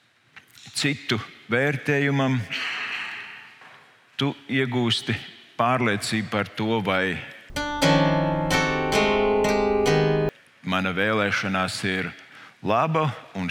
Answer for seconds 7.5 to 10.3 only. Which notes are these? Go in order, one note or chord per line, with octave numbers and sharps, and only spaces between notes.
D4
D#3 F3 C#4 D4 E4
C4 F#4 G4 A4
G#3 A3 C4
G#3 G4
D#3 B3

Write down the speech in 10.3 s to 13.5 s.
mana vēlēšanās ir laba un